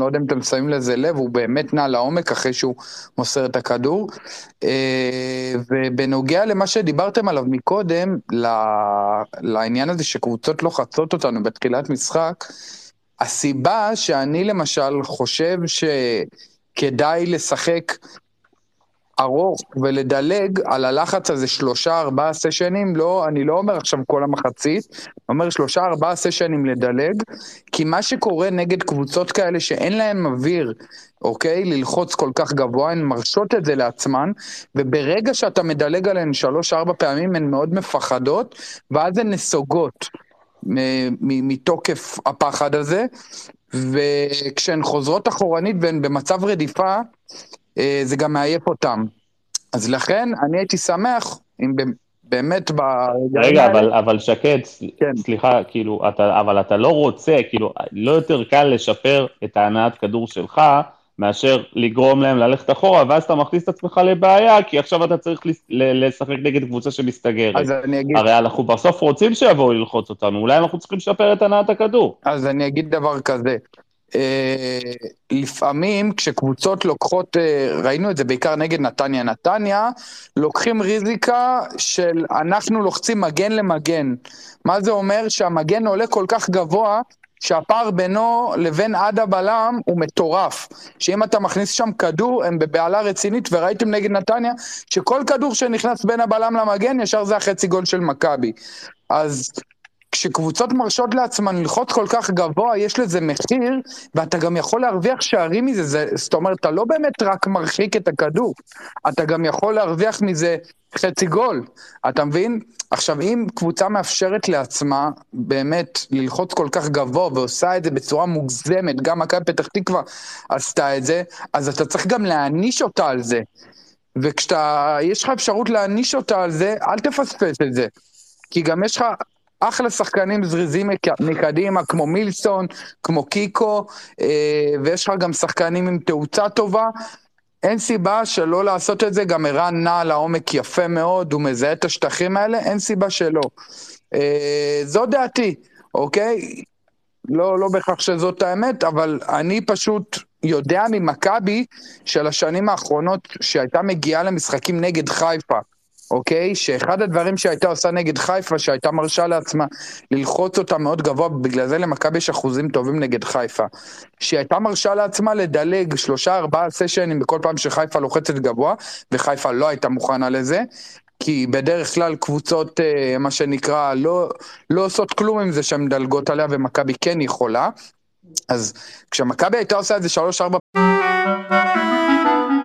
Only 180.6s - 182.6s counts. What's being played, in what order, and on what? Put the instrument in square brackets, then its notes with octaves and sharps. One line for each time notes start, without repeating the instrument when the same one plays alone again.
[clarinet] F#3 [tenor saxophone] G4
[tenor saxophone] F#4
[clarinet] G3
[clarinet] G3 [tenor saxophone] F#4
[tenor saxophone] F#4
[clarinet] A3 [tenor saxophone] E4
[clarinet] B3
C#4
[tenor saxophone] B3 [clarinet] D4
[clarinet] C#4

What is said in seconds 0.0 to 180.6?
יודע אם אתם שמים לזה לב, הוא באמת נע לעומק אחרי שהוא מוסר את הכדור. אה, ובנוגע למה שדיברתם עליו מקודם, לעניין הזה שקבוצות לוחצות אותנו בתחילת משחק, הסיבה שאני למשל חושב שכדאי לשחק ארוך ולדלג על הלחץ הזה שלושה ארבעה סשנים, לא, אני לא אומר עכשיו כל המחצית, אני אומר שלושה ארבעה סשנים לדלג, כי מה שקורה נגד קבוצות כאלה שאין להן אוויר, אוקיי, ללחוץ כל כך גבוה, הן מרשות את זה לעצמן, וברגע שאתה מדלג עליהן שלוש ארבע פעמים הן מאוד מפחדות, ואז הן נסוגות. מתוקף הפחד הזה, וכשהן חוזרות אחורנית והן במצב רדיפה, אה, זה גם מעייף אותם. אז לכן אני הייתי שמח אם באמת ב... רגע, אבל, אבל שקד, כן. סליחה, כאילו, אתה, אבל אתה לא רוצה, כאילו, לא יותר קל לשפר את ההנעת כדור שלך, מאשר לגרום להם ללכת אחורה, ואז אתה מכניס את עצמך לבעיה, כי עכשיו אתה צריך לשחק נגד קבוצה שמסתגרת. אז אני אגיד... הרי אנחנו בסוף רוצים שיבואו ללחוץ אותנו, אולי אנחנו צריכים לשפר את הנעת הכדור. אז אני אגיד דבר כזה, אה, לפעמים כשקבוצות לוקחות, אה, ראינו את זה בעיקר נגד נתניה, נתניה, לוקחים ריזיקה של אנחנו לוחצים מגן למגן. מה זה אומר? שהמגן עולה כל כך גבוה, שהפער בינו לבין עד הבלם הוא מטורף. שאם אתה מכניס שם כדור, הם בבהלה רצינית, וראיתם נגד נתניה, שכל כדור שנכנס בין הבלם למגן, ישר זה החצי גול של מכבי. אז כשקבוצות מרשות לעצמן ללחוץ כל כך גבוה, יש לזה מחיר, ואתה גם יכול להרוויח שערים מזה, זה, זאת אומרת, אתה לא באמת רק מרחיק את הכדור, אתה גם יכול להרוויח מזה חצי גול, אתה מבין? עכשיו, אם קבוצה מאפשרת לעצמה באמת ללחוץ כל כך גבוה ועושה את זה בצורה מוגזמת, גם מכבי פתח תקווה עשתה את זה, אז אתה צריך גם להעניש אותה על זה. וכשאתה, יש לך אפשרות להעניש אותה על זה, אל תפספס את זה. כי גם יש לך אחלה שחקנים זריזים מקדימה, כמו מילסון, כמו קיקו, אה, ויש לך גם שחקנים עם תאוצה טובה. אין סיבה שלא לעשות את זה, גם ערן נע לעומק יפה מאוד, הוא מזהה את השטחים האלה, אין סיבה שלא. אה, זו דעתי, אוקיי? לא, לא בהכרח שזאת האמת, אבל אני פשוט יודע ממכבי של השנים האחרונות שהייתה מגיעה למשחקים נגד חיפה. אוקיי? שאחד הדברים שהייתה עושה נגד חיפה, שהייתה מרשה לעצמה ללחוץ אותה מאוד גבוה, בגלל זה למכבי יש אחוזים טובים נגד חיפה. שהיא הייתה מרשה לעצמה לדלג שלושה ארבעה סשנים בכל פעם שחיפה לוחצת גבוה, וחיפה לא הייתה מוכנה לזה. כי בדרך כלל קבוצות, אה, מה שנקרא, לא, לא עושות כלום עם זה שהן מדלגות עליה, ומכבי כן יכולה. אז כשמכבי הייתה עושה את זה שלוש-ארבע